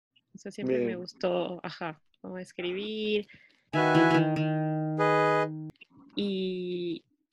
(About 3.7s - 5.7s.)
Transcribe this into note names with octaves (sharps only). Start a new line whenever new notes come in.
D#3 F#4 B4 E5 G#5
E3
D#3 E3
D#3
G#4 B4 D#5